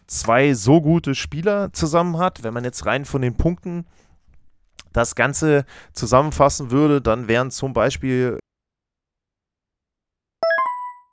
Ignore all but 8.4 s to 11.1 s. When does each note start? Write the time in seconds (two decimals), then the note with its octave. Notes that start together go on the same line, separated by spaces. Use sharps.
10.43 E5
10.50 G#6
10.58 C6
10.66 B5